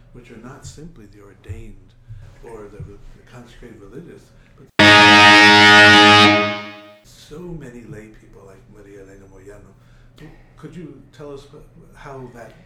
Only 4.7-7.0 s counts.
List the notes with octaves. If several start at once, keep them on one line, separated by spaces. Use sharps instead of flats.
G#3 D#4